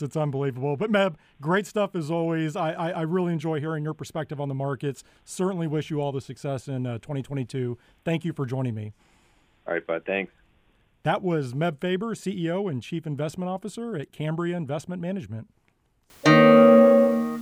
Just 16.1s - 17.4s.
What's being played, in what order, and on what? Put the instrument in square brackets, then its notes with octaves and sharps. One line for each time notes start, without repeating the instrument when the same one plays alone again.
[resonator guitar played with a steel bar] D#3 [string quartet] A#3 [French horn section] C4 B4 C#5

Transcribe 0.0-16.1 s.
It's unbelievable. But Meb, great stuff as always. I, I, I, really enjoy hearing your perspective on the markets. Certainly wish you all the success in uh, 2022. Thank you for joining me. All right, bud. Thanks. That was Meb Faber, CEO and Chief Investment Officer at Cambria Investment Management.